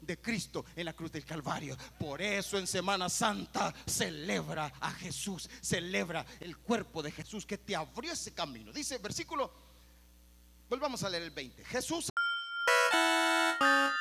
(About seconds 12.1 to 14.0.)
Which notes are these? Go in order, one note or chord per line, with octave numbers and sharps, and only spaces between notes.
F6
B4 C#5 E5 A#6
E4 F#5 A5
C#4 D#6 G6 A6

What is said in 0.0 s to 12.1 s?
de Cristo en la cruz del Calvario. Por eso en Semana Santa celebra a Jesús, celebra el cuerpo de Jesús que te abrió ese camino. Dice versículo, volvamos a leer el 20. Jesús